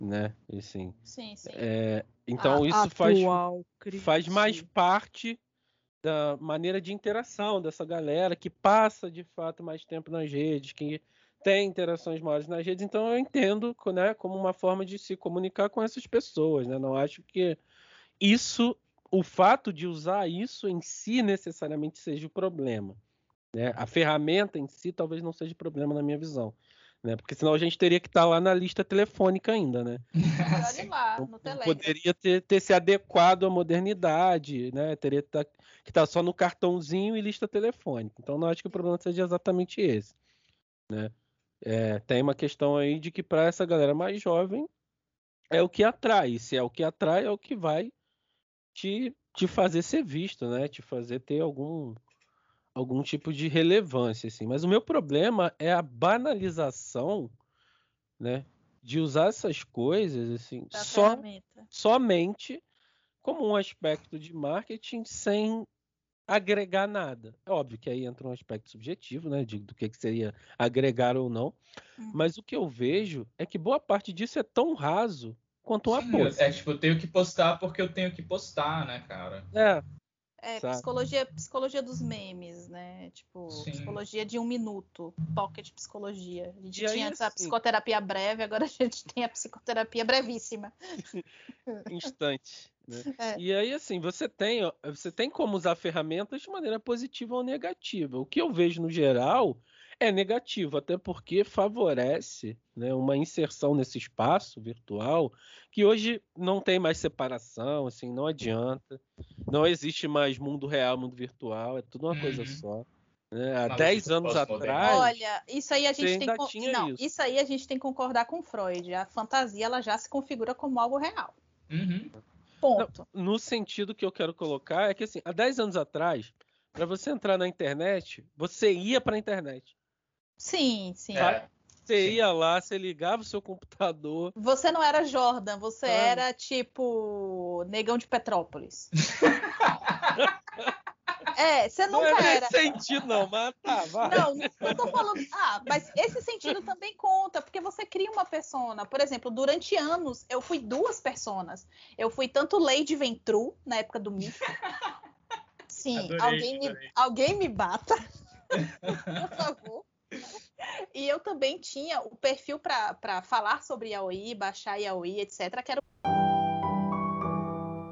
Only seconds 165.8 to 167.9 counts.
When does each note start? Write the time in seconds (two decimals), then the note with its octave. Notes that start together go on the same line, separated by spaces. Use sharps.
166.05 G2 E3 G3 G5
166.63 G2 E3 G3 B5
166.92 C#6
167.21 G2 E3 G3 D6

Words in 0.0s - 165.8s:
Né? E, sim. Sim, sim. É, então a, isso faz, faz mais parte da maneira de interação dessa galera que passa de fato mais tempo nas redes, que tem interações maiores nas redes. Então eu entendo né, como uma forma de se comunicar com essas pessoas. Né? Não acho que isso, o fato de usar isso em si necessariamente seja o problema. Né? A ferramenta em si talvez não seja o problema na minha visão né? Porque senão a gente teria que estar tá lá na lista telefônica ainda, né? Olha lá, no Telegram. Poderia ter, ter, se adequado à modernidade, né? Teria que tá, estar tá só no cartãozinho e lista telefônica. Então não acho que o problema seja exatamente esse, né? É, tem uma questão aí de que para essa galera mais jovem é o que atrai. Se é o que atrai, é o que vai te, te fazer ser visto, né? Te fazer ter algum algum tipo de relevância, assim. Mas o meu problema é a banalização, né, de usar essas coisas, assim, só, somente como um aspecto de marketing sem agregar nada. É óbvio que aí entra um aspecto subjetivo, né, de, do que, que seria agregar ou não. Hum. Mas o que eu vejo é que boa parte disso é tão raso quanto uma post. É tipo, eu tenho que postar porque eu tenho que postar, né, cara? É, é, psicologia, psicologia dos memes, né? Tipo, Sim. psicologia de um minuto, pocket psicologia. A gente e tinha essa assim, psicoterapia breve, agora a gente tem a psicoterapia brevíssima. Instante. Né? É. E aí, assim, você tem, você tem como usar ferramentas de maneira positiva ou negativa. O que eu vejo no geral é negativo, até porque favorece né, uma inserção nesse espaço virtual que hoje não tem mais separação, assim, não adianta. Não existe mais mundo real, mundo virtual, é tudo uma uhum. coisa só. Né? Há 10 anos atrás. Olha, isso aí a gente tem que. Não, isso. isso. aí a gente tem que concordar com Freud. A fantasia ela já se configura como algo real. Uhum. Ponto. Não, no sentido que eu quero colocar, é que assim, há 10 anos atrás, para você entrar na internet, você ia para a internet. Sim, sim. É. Você ia lá, você ligava o seu computador. Você não era Jordan, você ah. era tipo negão de Petrópolis. é, você nunca não é era. sentido, não, mas tá, vai. Não, não tô falando. Ah, mas esse sentido também conta, porque você cria uma persona. Por exemplo, durante anos eu fui duas personas. Eu fui tanto Lady Ventru, na época do Mito. Sim, adorei, alguém, me, alguém me bata. Por favor. E eu também tinha o perfil para falar sobre Yaoi, baixar Yaoi, etc., que era